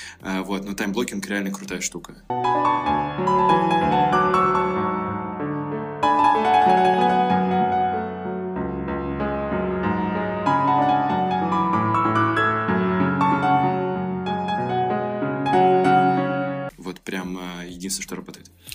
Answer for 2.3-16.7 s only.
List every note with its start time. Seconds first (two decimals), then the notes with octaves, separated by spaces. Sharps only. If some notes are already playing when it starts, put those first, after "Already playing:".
Already playing: B2 F#5 A5
2.44 G#5 B5
2.55 D4
2.65 A5 C#6
2.86 D2 G#5
3.18 F#3
3.27 B5
3.39 A5
3.49 E3 G#5
3.71 G#5
3.81 D2
3.91 F#5 A5
4.13 F#3 D6 F#6
4.34 C#6 E6
4.44 F#3
4.55 A5 C#6
4.76 G#2
5.07 G#2
5.40 D3
5.71 A3
6.03 D4 G#5 B5
6.19 A5
6.24 G#5
6.35 A3
6.45 F#5
6.54 G#5
6.62 F#5
6.66 F#3 G#5
6.77 F#5
6.85 G#5
6.94 F#5
6.98 B3 G#5
7.09 F#5
7.30 F#2 G#5
7.51 F#5
7.61 F#2
7.72 F#5
7.93 A3
8.25 F#3
8.56 C#2
8.88 C#2
9.20 G#3
9.51 F#2
9.83 G#2
10.15 G#3
10.46 C#3 G#5 B5
10.67 F#5 A5
10.78 D4 F#5
10.89 G#5
11.09 F#2 F#5 A5
11.31 G#5
11.41 E3
11.52 B5 D6
11.73 A2 B5 D6
11.94 C#6 E6
12.05 A2
12.15 D6 F#6
12.37 A3 E6 G#6
12.68 F#2
13.00 C#3
13.21 A5 C#6
13.32 C#3
13.43 F#5
13.63 F#3
13.95 F#2
14.26 G#3 G#5
14.48 G#5
14.58 B2
14.69 F#5
14.90 G#3
15.22 C#3
15.46 G#5
15.53 F#3 F#5
15.84 C#3 F#5
16.17 C#4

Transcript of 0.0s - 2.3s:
Э, вот, но time blocking реально крутая штука.